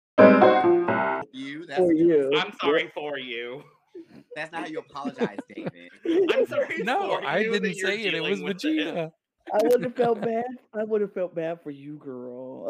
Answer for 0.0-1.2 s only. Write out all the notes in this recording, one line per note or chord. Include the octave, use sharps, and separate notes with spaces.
G3 G#3 B3 C4 D#4
D#4 F#4 C5
F3
C2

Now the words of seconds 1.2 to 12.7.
for you. That's, For you. I'm sorry for you. that's not how you apologize, David. I'm sorry. No, for I you didn't say it. It was dealing with Vegeta. I would have felt bad. I would have felt bad for you, girl.